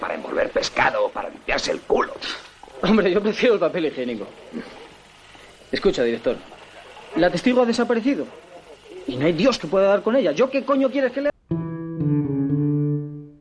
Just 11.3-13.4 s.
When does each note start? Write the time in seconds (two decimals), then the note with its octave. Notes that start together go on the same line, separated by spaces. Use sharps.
11.51 E3
12.00 D3
12.24 C#3
12.49 D3